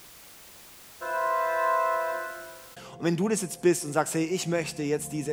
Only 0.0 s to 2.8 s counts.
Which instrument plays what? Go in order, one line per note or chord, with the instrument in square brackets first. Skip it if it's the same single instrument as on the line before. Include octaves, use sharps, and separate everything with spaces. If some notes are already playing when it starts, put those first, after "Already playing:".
[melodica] F4 B4 C5 E5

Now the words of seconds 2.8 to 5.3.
Und wenn du das jetzt bist und sagst, hey, ich möchte jetzt diese